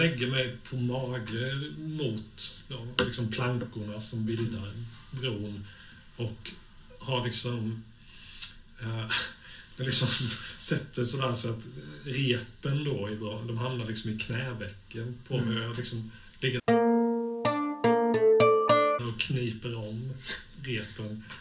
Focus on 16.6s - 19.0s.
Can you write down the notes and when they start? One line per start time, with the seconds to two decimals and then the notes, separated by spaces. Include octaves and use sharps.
16.68 A#3
17.45 D4
17.84 A#3
18.14 A3
18.40 D5
18.69 D4